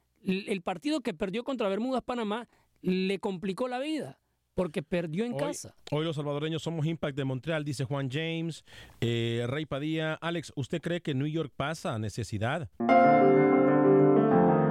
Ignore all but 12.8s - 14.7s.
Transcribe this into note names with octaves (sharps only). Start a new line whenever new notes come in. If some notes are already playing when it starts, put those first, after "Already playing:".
Already playing: A#2
C4 F5
D3
G3
D3
C4
D3
G3
D3
A3
F2
D#3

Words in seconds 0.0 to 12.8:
el partido que perdió contra Bermudas Panamá le complicó la vida porque perdió en Hoy- casa. Hoy los salvadoreños somos Impact de Montreal, dice Juan James. Eh, Rey Padilla, Alex, ¿usted cree que New York pasa a necesidad?